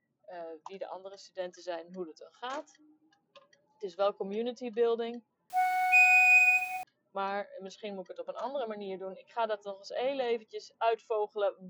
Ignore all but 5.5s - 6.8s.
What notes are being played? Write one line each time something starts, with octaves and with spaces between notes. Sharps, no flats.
F#5
D#7